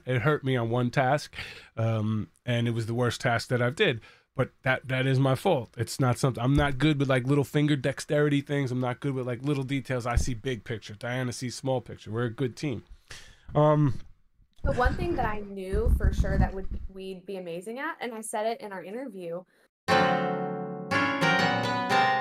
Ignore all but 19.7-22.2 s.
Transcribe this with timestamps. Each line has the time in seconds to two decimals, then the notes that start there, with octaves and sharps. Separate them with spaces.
19.88 D3 F3 F#3 A3 C4
20.91 C#4 D4 E4 F4 C#5
21.21 F3 F#3 A#4 G5
21.39 A#2 B3 F#5
21.63 B3 B4
21.90 C3 G#3 C4 A#4 D#5 A5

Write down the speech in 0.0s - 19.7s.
It hurt me on one task um, and it was the worst task that i've did. But that that is my fault. It's not something i'm not good with like little finger dexterity things. I'm not good with like little details. I see big picture. Diana sees small picture. We're a good team. Um The one thing that I knew for sure that would we'd be amazing at, and I said it in our interview,